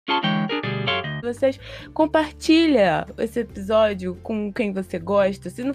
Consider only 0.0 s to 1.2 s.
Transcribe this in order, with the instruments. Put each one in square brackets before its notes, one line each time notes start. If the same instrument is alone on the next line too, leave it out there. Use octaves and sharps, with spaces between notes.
[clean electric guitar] C#4 F4 G#4 C#5 A5 C6
D3 E3 G#3 C#5 G5
D4 G#4 A#4
D2 B2 G3 G#4 D5
F#2 G4 A4 C#5 F5 C6
D2 D#5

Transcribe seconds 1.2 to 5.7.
vocês: compartilha esse episódio com quem você gosta. Se no